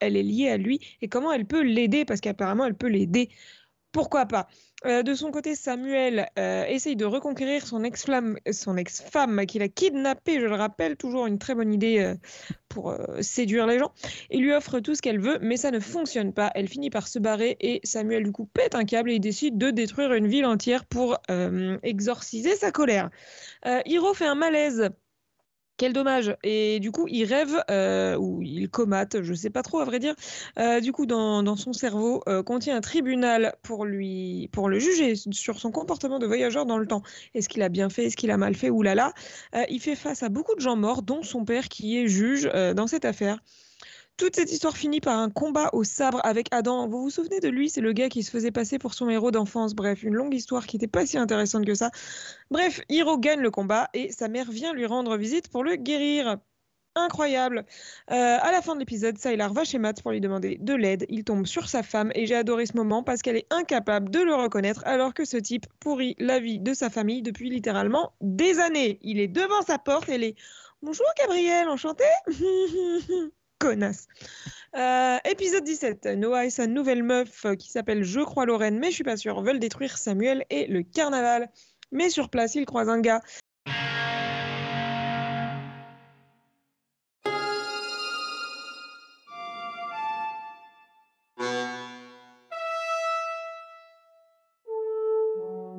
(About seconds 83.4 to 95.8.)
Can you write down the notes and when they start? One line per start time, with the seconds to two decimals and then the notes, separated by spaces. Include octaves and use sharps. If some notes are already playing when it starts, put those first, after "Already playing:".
83.67 C#3 A#3
87.26 G#4 D#6 F6
89.30 F5 D6
89.93 A5
91.39 B2
92.52 E5
94.67 A4
95.36 F#3